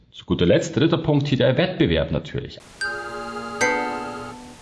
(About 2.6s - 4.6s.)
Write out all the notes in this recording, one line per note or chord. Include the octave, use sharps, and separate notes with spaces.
A#2 G#4 F6 G6
B3 D4 A4 G6 B6 C7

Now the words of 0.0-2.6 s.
Zu guter Letzt, dritter Punkt hier der Wettbewerb natürlich.